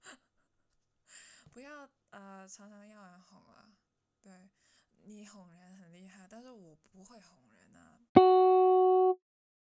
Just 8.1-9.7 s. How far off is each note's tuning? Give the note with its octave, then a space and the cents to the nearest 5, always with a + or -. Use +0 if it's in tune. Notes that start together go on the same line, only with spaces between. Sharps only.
F#4 +5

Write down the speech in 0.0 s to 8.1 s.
不要呃常常要人哄啊。对，你哄人很厉害，但是我不会哄人啊。